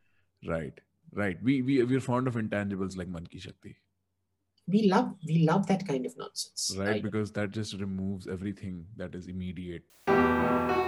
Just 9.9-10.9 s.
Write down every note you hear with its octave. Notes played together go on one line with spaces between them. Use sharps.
E2 B2 G4
E2 B2
F#4